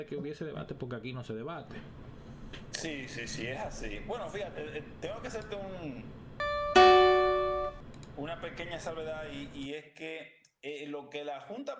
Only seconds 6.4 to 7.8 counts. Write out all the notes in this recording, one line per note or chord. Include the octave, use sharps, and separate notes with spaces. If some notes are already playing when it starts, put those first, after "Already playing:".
Already playing: D5
F#4 D5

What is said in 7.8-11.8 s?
una pequeña salvedad y es que lo que la Junta